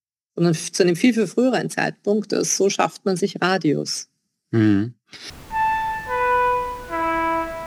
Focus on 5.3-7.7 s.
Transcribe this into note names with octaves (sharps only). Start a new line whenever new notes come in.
A5
B4
E4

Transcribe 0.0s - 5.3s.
sondern zu einem viel, viel früheren Zeitpunkt, so schafft man sich Radius. Mhm.